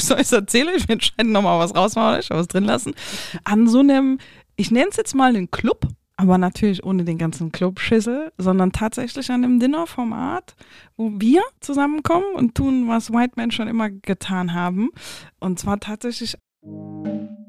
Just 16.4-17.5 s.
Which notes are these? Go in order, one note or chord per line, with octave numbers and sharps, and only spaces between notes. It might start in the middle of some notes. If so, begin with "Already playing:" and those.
G#2 D#3 D#4
G#3 A3 D5